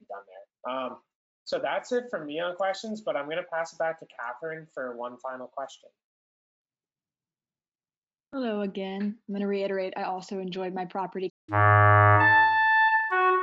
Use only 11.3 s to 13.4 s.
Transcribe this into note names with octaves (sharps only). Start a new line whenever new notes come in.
G#2
A5
F#4